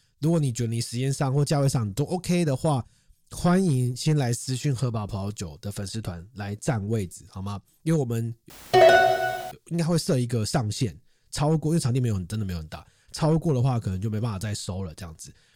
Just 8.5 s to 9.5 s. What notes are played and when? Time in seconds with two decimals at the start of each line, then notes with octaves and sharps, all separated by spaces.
8.74 F#4
8.81 E5
8.89 F#5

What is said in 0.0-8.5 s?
如果你觉得你时间上或价位上都 OK 的话，欢迎先来私讯喝吧葡萄酒的粉丝团来占位置好吗？因为我们